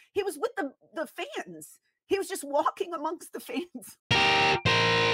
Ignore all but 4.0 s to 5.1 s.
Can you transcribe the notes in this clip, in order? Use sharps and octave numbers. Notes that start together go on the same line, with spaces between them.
G4 A#4
A#4 C5